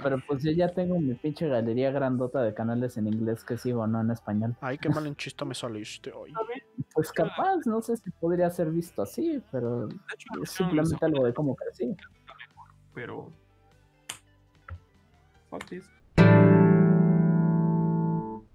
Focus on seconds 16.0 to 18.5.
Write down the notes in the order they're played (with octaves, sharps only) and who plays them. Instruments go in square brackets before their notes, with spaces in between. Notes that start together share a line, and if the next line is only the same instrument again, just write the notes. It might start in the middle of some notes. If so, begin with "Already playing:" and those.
[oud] A2 G3 D4 [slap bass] E3 F#3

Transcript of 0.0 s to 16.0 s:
Pero pues yo ya tengo mi pinche galería grandota de canales en inglés que sigo, no en español. Ay, qué malinchista me saliste hoy. Pues capaz, no sé si podría ser visto así, pero De hecho, es simplemente algo de cómo crecí. Pero. Fuck this.